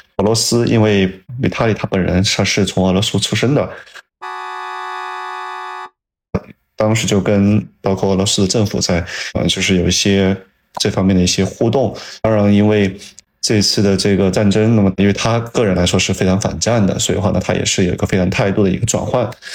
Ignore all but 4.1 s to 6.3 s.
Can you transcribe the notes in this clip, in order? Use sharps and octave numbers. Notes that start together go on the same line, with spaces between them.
F#4 G#5 A5 B5 D6 D#6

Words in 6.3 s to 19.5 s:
当时就跟包括俄罗斯的政府在，呃，就是有一些这方面的一些互动。当然，因为这次的这个战争，那么因为他个人来说是非常反战的，所以的话呢，他也是有一个非常态度的一个转换。